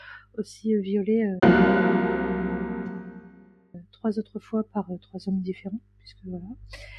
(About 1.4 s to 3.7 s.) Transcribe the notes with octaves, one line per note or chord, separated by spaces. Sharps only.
C2 F3 F#3 A#3 F5 F#6